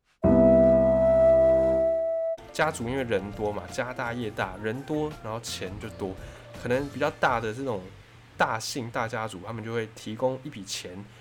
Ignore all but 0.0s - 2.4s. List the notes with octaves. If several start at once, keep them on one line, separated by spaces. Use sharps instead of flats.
C2 B3 E5